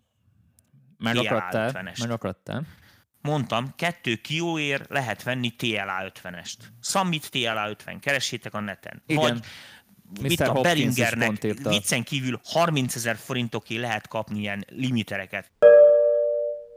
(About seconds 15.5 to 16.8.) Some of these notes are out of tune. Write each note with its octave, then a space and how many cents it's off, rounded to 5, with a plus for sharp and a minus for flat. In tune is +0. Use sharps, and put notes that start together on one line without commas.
A#4 +35 D5 +0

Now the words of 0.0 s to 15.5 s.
Megakadtál? Megakadtál? Mondtam, kettő kilóért lehet venni TLA 50-est. Summit TLA 50, keressétek a neten. Igen. Vagy mit a Beringernek viccen kívül 30 ezer forintoké lehet kapni ilyen limitereket.